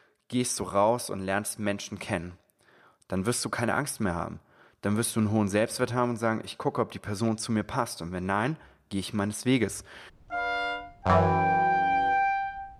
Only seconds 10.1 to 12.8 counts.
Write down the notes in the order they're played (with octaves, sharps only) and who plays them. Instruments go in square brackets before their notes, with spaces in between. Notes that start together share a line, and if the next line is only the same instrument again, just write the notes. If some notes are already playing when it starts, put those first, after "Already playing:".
[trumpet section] D4 B4 F5
[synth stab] F#2 E3 [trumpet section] G5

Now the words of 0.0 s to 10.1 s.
gehst du raus und lernst Menschen kennen. Dann wirst du keine Angst mehr haben. Dann wirst du einen hohen Selbstwert haben und sagen, ich gucke, ob die Person zu mir passt. Und wenn nein, gehe ich meines Weges.